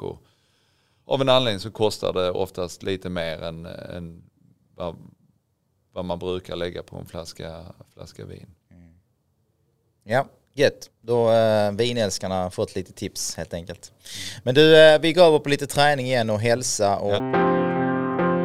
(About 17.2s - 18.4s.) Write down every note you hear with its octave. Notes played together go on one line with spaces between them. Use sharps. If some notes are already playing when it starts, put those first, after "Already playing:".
Already playing: C3
F3 C4 G4
C3
F3 C4 G4